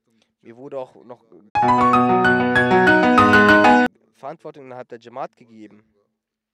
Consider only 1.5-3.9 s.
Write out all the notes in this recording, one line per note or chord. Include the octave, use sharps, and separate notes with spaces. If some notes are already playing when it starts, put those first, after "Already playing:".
G#5
B2
B5
B3 C#6
B2 D#6
F#3
B2 F#6
B3
B2 G#6
F#3
D#4 F#6
B3
G#2 D#6
G#3 F#6
D#4 F#6
B3 G#5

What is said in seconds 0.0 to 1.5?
Mir wurde auch noch